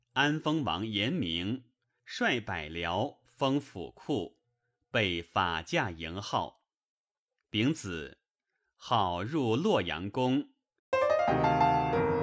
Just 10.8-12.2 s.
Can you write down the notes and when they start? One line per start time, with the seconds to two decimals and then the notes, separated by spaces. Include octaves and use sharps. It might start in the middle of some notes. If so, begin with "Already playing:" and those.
10.93 C5
11.01 D5
11.10 D#5
11.19 F5
11.28 D2 C3 D#3 D#5 G5
11.44 F5 A5
11.60 F5 A5
11.93 G1 F2 D#3 A#4